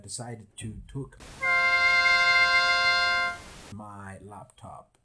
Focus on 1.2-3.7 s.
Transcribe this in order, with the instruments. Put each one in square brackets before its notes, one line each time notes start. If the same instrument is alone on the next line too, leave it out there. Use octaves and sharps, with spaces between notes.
[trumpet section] C5 F5 [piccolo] C7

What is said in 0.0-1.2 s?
decided to took